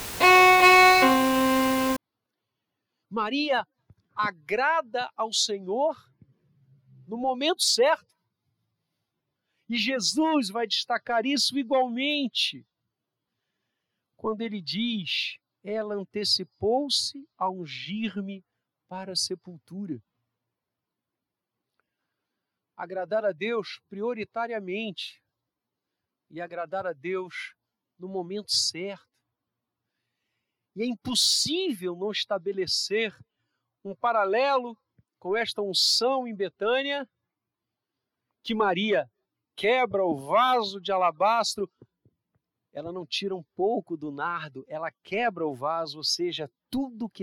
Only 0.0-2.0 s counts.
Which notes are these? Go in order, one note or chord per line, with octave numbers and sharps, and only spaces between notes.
F#4
F#4
C4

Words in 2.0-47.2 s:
Maria agrada ao Senhor no momento certo. E Jesus vai destacar isso igualmente. Quando ele diz: Ela antecipou-se a ungir-me para a sepultura. Agradar a Deus prioritariamente e agradar a Deus no momento certo. E é impossível não estabelecer um paralelo com esta unção em Betânia que Maria quebra o vaso de alabastro, ela não tira um pouco do nardo, ela quebra o vaso, ou seja, tudo que